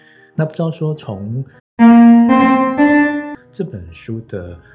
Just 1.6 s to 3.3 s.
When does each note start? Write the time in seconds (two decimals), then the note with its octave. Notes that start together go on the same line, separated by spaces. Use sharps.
1.79 A#3
2.29 C4
2.78 D4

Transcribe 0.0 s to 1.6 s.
那不知道说从